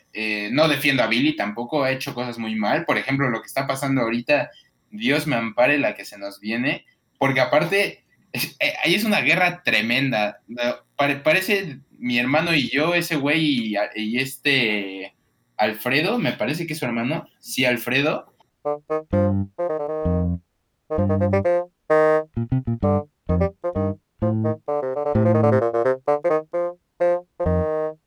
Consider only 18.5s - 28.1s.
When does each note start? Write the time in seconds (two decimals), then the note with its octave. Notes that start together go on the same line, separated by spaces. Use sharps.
18.66 D3
18.90 D#3
19.13 G2 F3
19.58 F3
19.69 D#3
19.79 D3
19.88 D#3
20.05 F2
20.91 D#3
20.98 G2 F3
21.09 D#3
21.20 F3
21.33 G3
21.45 F3
21.90 D#3
22.37 A#2
22.52 C3
22.67 A#2
22.82 G2 D3
23.29 F2 D#3
23.41 G3
23.64 F3
23.75 G2 D#3
24.22 A2 F3
24.44 D#3
24.68 D3
24.82 C3
24.95 D3
25.05 D3
25.15 A2 C3
25.25 F3
25.34 D#3
25.43 D3
25.52 C3
25.61 A#2
25.74 A#2
25.85 C3
26.07 D3
26.24 F3
26.30 D#3
26.54 F3
27.00 F3
27.40 F3
27.45 F2 D#3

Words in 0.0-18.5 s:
Eh, no defiendo a Billy, tampoco ha hecho cosas muy mal. Por ejemplo, lo que está pasando ahorita, Dios me ampare la que se nos viene. Porque aparte, eh, ahí es una guerra tremenda. Pare, parece mi hermano y yo, ese güey y, y este Alfredo, me parece que es su hermano. Sí, Alfredo,